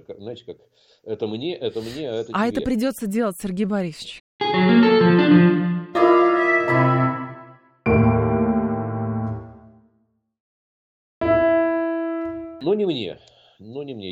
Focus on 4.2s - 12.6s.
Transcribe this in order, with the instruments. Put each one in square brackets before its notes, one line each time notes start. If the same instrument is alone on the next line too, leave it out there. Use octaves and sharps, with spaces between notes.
[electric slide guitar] G#4
F#3
A#3
A4
F3
D4
F3
[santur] E4 D5 D#5 [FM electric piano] F4 A#4 [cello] F5
[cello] E5
[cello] C3 [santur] E4 E5 B5
[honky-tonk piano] D#2 A2 A#3 G4 D7
[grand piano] E4